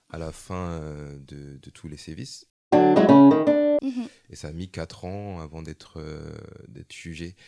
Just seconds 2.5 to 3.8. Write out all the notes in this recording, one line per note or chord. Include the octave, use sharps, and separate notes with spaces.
D3 F#3 D4 F#4
F#3 G#3 E4 F#4
C#3 C#4
D#3
D4